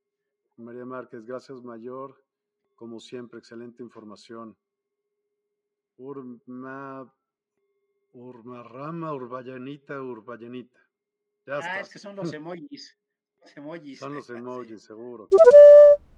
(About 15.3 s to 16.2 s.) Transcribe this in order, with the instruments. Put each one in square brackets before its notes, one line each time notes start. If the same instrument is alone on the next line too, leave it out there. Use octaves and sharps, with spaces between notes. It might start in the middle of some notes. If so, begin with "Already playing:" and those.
[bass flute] G4
E5
B4
D5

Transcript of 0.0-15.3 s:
María Márquez, gracias mayor, como siempre, excelente información. Urma Urmarrama, Urbayanita, Urbayanita. Ya ah, es que son los emojis. Los emojis. Son los emojis, seguro,